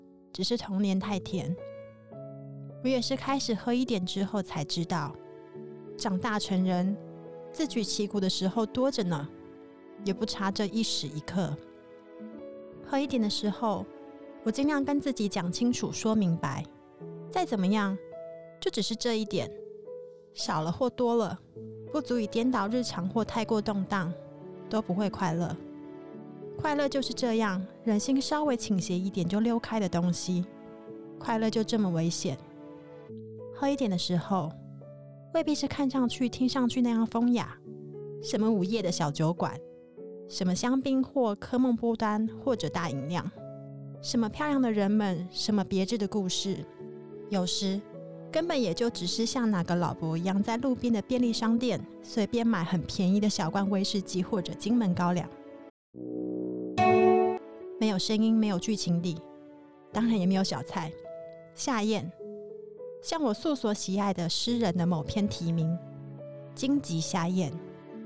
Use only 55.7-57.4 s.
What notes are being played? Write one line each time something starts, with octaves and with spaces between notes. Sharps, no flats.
B1
A3 F#4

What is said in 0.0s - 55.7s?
只是童年太甜。我也是开始喝一点之后才知道，长大成人，自取其苦的时候多着呢，也不差这一时一刻。喝一点的时候，我尽量跟自己讲清楚、说明白，再怎么样，就只是这一点，少了或多了，不足以颠倒日常或太过动荡，都不会快乐。快乐就是这样，人心稍微倾斜一点就溜开的东西。快乐就这么危险。喝一点的时候，未必是看上去、听上去那样风雅。什么午夜的小酒馆，什么香槟或科梦波丹或者大吟酿，什么漂亮的人们，什么别致的故事。有时根本也就只是像哪个老伯一样，在路边的便利商店随便买很便宜的小罐威士忌或者金门高粱。